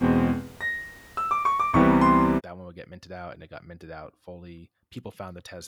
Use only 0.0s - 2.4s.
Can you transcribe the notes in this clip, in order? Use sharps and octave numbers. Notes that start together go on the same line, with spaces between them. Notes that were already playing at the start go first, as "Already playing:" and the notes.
Already playing: E2 B2 G#3 C4
A#6
E6
D6
C#6
D6
C2 C3 E3 G3 B3 C#6
C6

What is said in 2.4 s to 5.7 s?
that one would get minted out, and it got minted out fully. People found the Tez